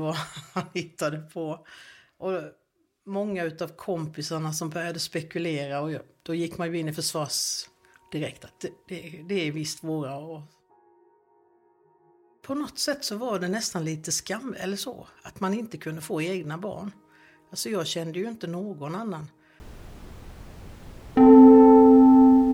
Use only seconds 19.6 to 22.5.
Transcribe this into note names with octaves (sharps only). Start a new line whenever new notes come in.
C4 A4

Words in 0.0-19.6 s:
var han hittade på. Och många utav kompisarna som började spekulera och då gick man ju in i försvars direkt att det, det, det är visst våra. Och på något sätt så var det nästan lite skam eller så, att man inte kunde få egna barn. Alltså jag kände ju inte någon annan